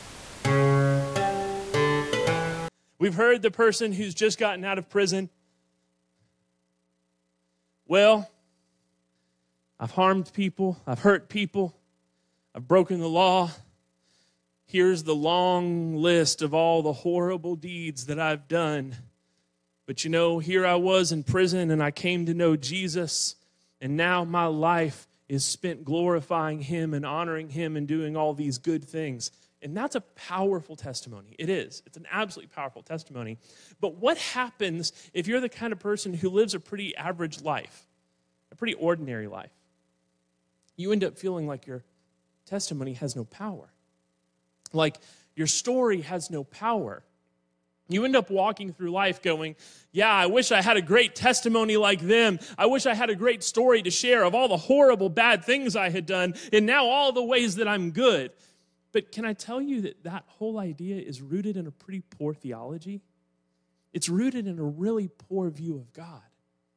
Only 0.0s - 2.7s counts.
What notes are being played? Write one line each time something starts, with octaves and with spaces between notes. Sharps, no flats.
C#3
G3
D3
B4
E3